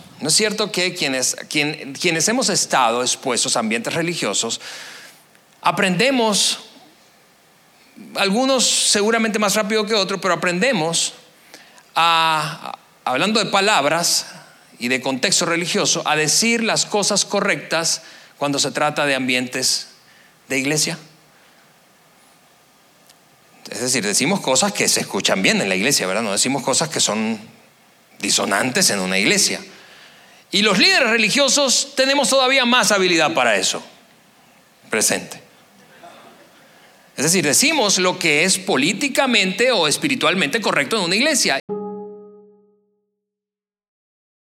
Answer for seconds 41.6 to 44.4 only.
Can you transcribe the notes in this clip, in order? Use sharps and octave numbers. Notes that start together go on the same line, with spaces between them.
G3 G#4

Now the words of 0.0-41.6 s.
¿No es cierto que quienes, quienes hemos estado expuestos a ambientes religiosos, aprendemos, algunos seguramente más rápido que otros, pero aprendemos hablando de palabras, y de contexto religioso a decir las cosas correctas cuando se trata de ambientes de iglesia? Es decir, decimos cosas que se escuchan bien en la iglesia, ¿verdad? No decimos cosas que son disonantes en una iglesia. Y los líderes religiosos tenemos todavía más habilidad para eso. Presente. Es decir, decimos lo que es políticamente o espiritualmente correcto en una iglesia.